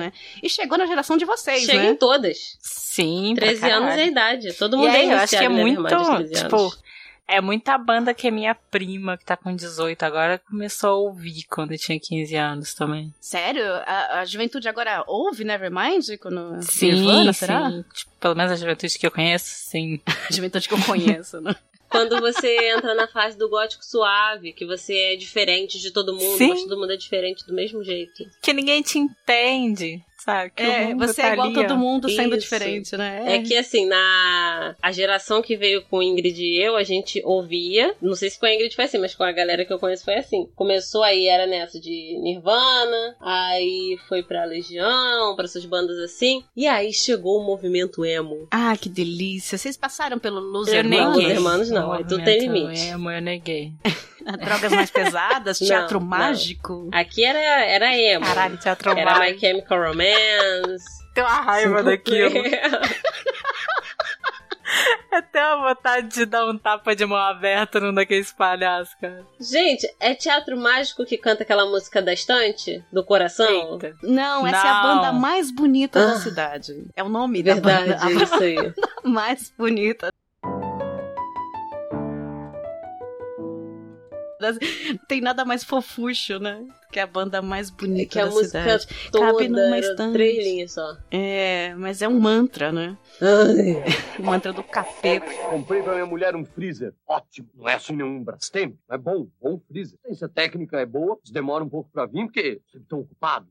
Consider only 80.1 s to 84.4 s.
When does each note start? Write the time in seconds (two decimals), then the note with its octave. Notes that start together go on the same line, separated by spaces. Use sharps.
80.43 F#2 C#3 G3 B3 B5
80.62 A5
80.80 C#5
80.98 C#5
81.17 B5
81.36 B5
81.54 A5
81.72 D5
81.91 D2 D3 A3
82.53 D5
82.64 E5
82.83 F#5
83.01 B4
83.20 B4
83.38 A2 E3 B3
84.12 D5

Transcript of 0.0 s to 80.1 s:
né? E chegou na geração de vocês, Chega né? em todas. Sim, pra 13 anos é a idade. Todo E mundo aí, é eu acho que é muito, Nevermind aos 13 tipo. É muita banda que é minha prima, que tá com 18 agora, começou a ouvir quando eu tinha 15 anos também. Sério? A, a juventude agora ouve Nevermind? Quando... Sim, Nirvana, sim. será? Tipo, pelo menos a juventude que eu conheço, sim. A juventude que eu conheço, né? Quando você entra na fase do gótico suave, que você é diferente de todo mundo, Sim. mas todo mundo é diferente do mesmo jeito. Que ninguém te entende, sabe? Que o É, mundo você tá é igual ali, todo mundo sendo Isso. diferente, né? É que assim, na a geração que veio com Ingrid e eu, a gente ouvia. Não sei se com a Ingrid foi assim, mas com a galera que eu conheço foi assim. Começou aí, era nessa de Nirvana, aí foi pra Legião, pra essas bandas assim. E aí chegou o movimento emo. Ah, que delícia. Vocês passaram pelo Los Eu Não, Hermanos? Los Hermanos não, aí tudo tem Movimento limite. Emo, eu neguei. Drogas mais pesadas, Não, teatro não. mágico. Aqui era, era emo. Caralho, teatro Era mágico. My Chemical Romance. Tem uma raiva daquilo. Tenho uma vontade de dar um tapa de mão aberta num daqueles palhaços, cara. Gente, é teatro mágico que canta aquela música da estante? Do coração? Eita. Não, essa é a Não. banda mais bonita da Ah. cidade. É o nome da Verdade, banda. A isso aí. mais bonita.